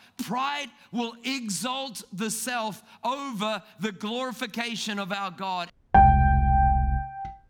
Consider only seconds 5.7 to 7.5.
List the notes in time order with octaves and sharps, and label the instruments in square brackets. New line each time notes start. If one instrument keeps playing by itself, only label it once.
[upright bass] E1 C2 [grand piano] G5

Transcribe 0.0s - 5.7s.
Pride will exalt the self over the glorification of our God.